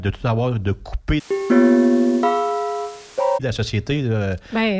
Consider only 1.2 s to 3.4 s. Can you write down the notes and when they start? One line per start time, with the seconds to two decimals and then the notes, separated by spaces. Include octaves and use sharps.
1.30 G4
1.50 A#3 B3 F4 G4 C#5 A6
2.23 G#4 F5 B5 E6
3.18 C5 C#5 G5 A#5 B5